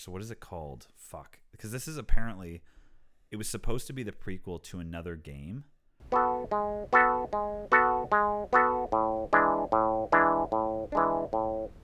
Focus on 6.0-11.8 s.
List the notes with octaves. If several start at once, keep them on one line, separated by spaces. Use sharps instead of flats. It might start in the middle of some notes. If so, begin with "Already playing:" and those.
B3 F#4 A4
G#3
B3 F#4 A4
G#3
B3 F#4 A4
G#3
B3 F#4 A4
A2
E3 G#3 D4
A2
E3 G#3 D4
A2
E3 G#3 D4
A2